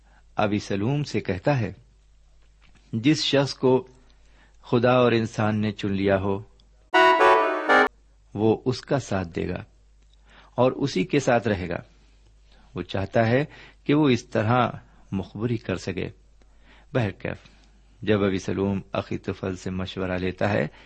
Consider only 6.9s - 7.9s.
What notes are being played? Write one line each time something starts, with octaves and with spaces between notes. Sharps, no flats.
E4 F#4 F#5 A#5 B5
E4 F#4 G4 A4 B4 C#5
D#4
C4 D#4 G#4 A#4 D5 F#5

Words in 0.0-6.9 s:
ابی سلوم سے کہتا ہے، جس شخص کو خدا اور انسان نے چن لیا ہو،